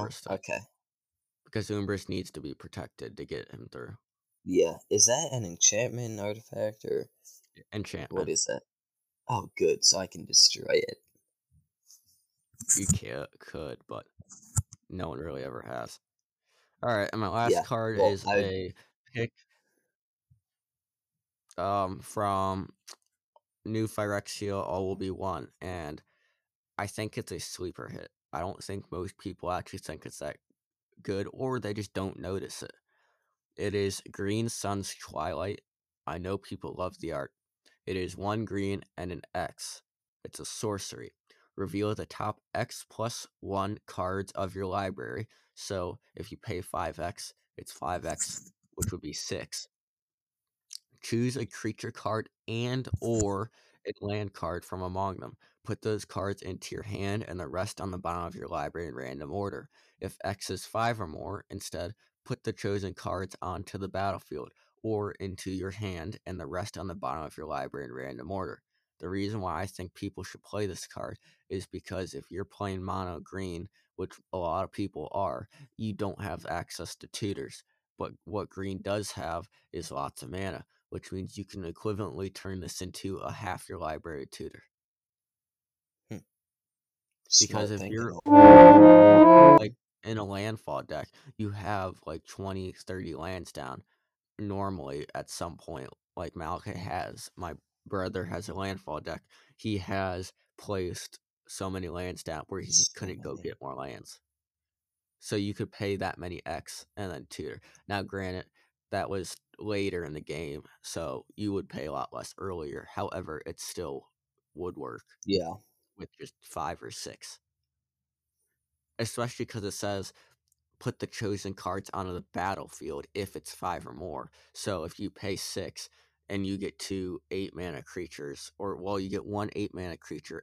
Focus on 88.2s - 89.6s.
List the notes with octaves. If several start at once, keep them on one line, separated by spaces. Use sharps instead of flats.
G#2 D4
F3
G#2
F3 D#4
G#2
F3
F3 E4
D3